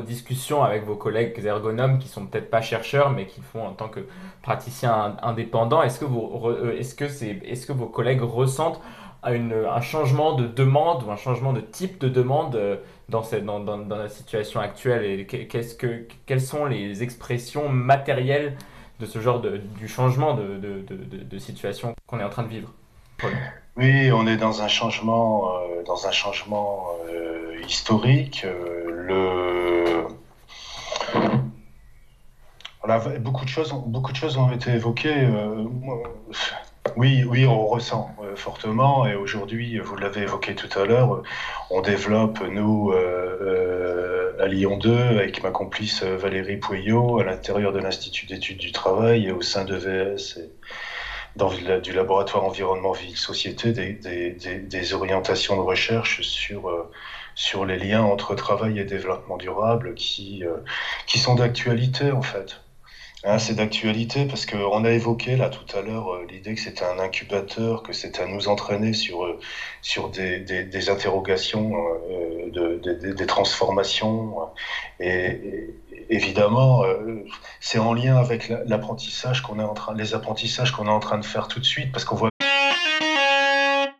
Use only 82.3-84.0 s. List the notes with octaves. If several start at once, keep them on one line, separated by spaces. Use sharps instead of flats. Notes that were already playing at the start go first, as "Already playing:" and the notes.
C#4
F4
D#4
D#4
C#4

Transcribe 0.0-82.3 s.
discussion avec vos collègues ergonomes qui sont peut-être pas chercheurs, mais qui font en tant que praticiens indépendants Est-ce que, euh, est-ce que, est-ce que vos collègues ressentent un changement de demande ou un changement de type de demande euh, dans, cette, dans, dans, la situation actuelle? Et qu'est-ce que, quelles sont les expressions matérielles de ce genre de, du changement de, de, de, situation qu'on est en train de vivre Oui, on est dans un changement, euh, dans un changement euh, historique. le... Voilà, beaucoup de choses, beaucoup de choses ont été évoquées. Oui, oui, on ressent euh, fortement. Et aujourd'hui, vous l'avez évoqué tout à l'heure, on développe, nous, euh, euh, à Lyon 2, avec ma complice Valérie Pouillot, à l'intérieur de l'Institut d'études du travail et au sein de VS et dans du laboratoire environnement ville société des, des, des, des, orientations de recherche sur sur les liens entre travail et développement durable qui qui sont d'actualité en fait ah, c'est d'actualité parce qu'on a évoqué là tout à l'heure euh, l'idée que c'était un incubateur, que c'était à nous entraîner sur, euh, sur des, des, des interrogations, euh, de, des transformations. Et, évidemment, c'est en lien avec l'apprentissage qu'on est en train, les apprentissages qu'on est en train de faire tout de suite, parce qu'on voit